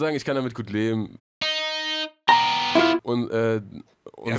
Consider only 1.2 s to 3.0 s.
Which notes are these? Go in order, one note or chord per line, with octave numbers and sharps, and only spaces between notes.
D#4
B3 G4 A#5
E4 F4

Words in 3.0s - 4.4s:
Und, äh, Ja, unser,